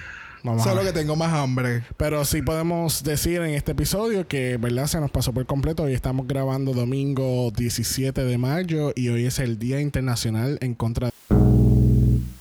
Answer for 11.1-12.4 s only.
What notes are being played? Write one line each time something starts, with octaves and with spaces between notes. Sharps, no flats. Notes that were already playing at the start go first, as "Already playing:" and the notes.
B1 G#2